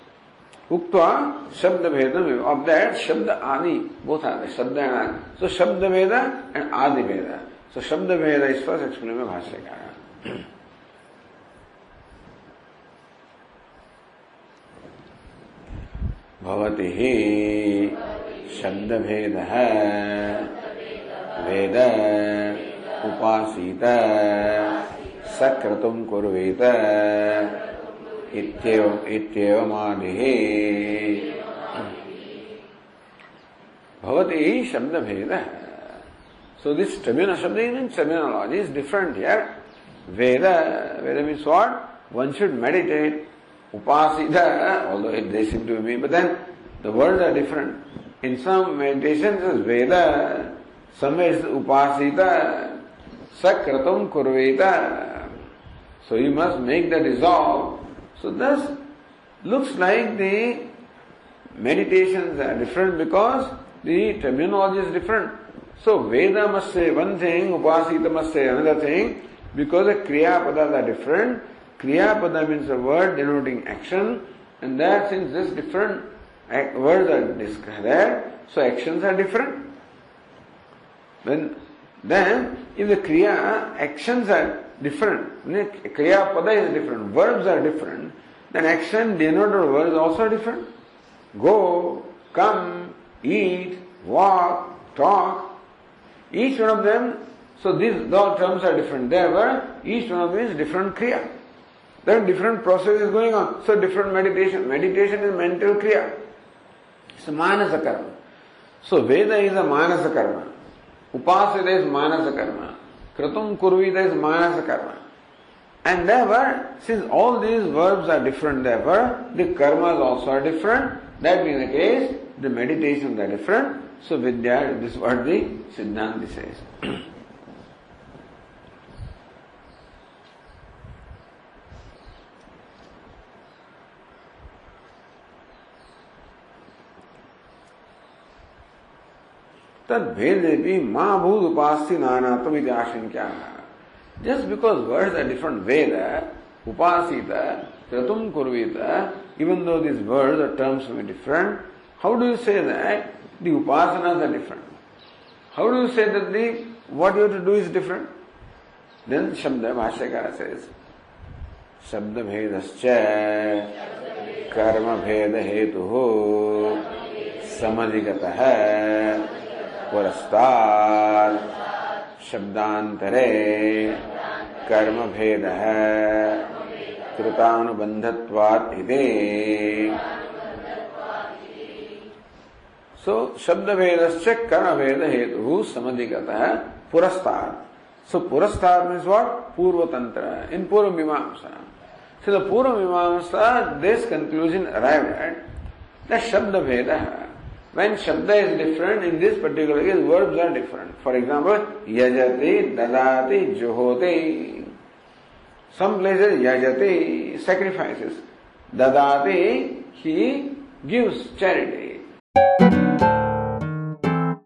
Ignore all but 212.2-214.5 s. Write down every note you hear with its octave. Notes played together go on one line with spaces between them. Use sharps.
C#5 F#5 G5
D#3 F#3 A3 A#3 B4 G5
D3 F#3 B3 D#4
D2 A2 A#4 C5 A5
D#3
E3 C4 A4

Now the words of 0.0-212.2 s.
उक्तवा शब्द भेद of that शब्द आदि both आदि शब्द and आदि। So शब्द भेद एंड आदि भेद सो शब्द भेद इस पर एक्सप्लेन में भाष्य का शब्द भेद वेद उपासीत। सक्रतुम कुर्वीत। भवती शब्द भेद सो दिस ट्रिब्यूनल शब्द is in terminology is different यार वेद वेद means what one should meditate उपासित all it they seem to be but then the word are different in some meditation is Veda some is उपासित सक्रतम कुर्वेद so you must make the resolve so thus looks like the meditations are different because the terminology is different. So Veda must say one thing, Upasita must say another thing because the Kriya Padas are different. Kriya Pada means a word denoting action and that since this different words are there, so actions are different. Then, then if the Kriya actions are different. Kriya pada is different, verbs are different, then action denoted words also different. Go, come, eat, walk, talk, each one of them, so these all terms are different. Therefore, each one of them is different kriya. Then different process is going on. So different meditation. Meditation is mental kriya. It's a manasa karma. So Veda is a manasa karma. Upasita is manasa karma. Kratum kurvita is manasa karma. And therefore, since all these verbs are different, therefore, the karmas also are different. That being the case, the meditations are different. So Vidya, this is what the Siddhanti says. तद भेदे भी माँ भूत उपास्य नाना तुम इत आशंका just because words are different वेद उपासित क्रतुम कुर्वित even though this word terms में different how do you say Upasana is different how do you say the what you to do is different then शब्द भाष्यकार से शब्द भेद कर्म भेद हेतु समधिगत है पुरस्तात् शब्दांतरे। कर्म भेद है कृतानुबंधत्वात्ते सो शब्द भेद से कर्म भेद हेतु समधिगत है पुरस्तात् सो पुरस्तात् मीन्स व्हाट पूर्व तंत्र इन पूर्व मीमांसा। सो the Purva Mimamsa this conclusion arrive eight शब्द भेद है When Shabda is different, in this particular case, verbs are different. For example, Yajati, Dadati, Juhoti. Some places, Yajati sacrifices. Dadati, he gives charity.